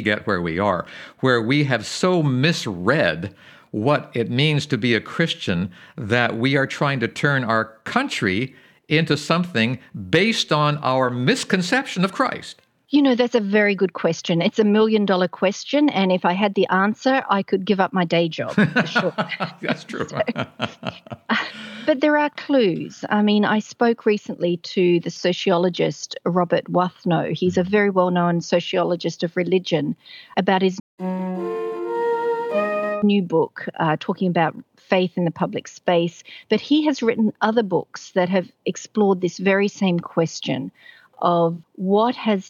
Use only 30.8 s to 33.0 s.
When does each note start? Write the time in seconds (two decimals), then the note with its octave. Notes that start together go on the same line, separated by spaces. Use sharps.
31.00 F#3
31.37 F4 A4
31.86 A#4
32.52 G#3 D#5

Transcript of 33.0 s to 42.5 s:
new book, uh, talking about faith in the public space. But he has written other books that have explored this very same question of what has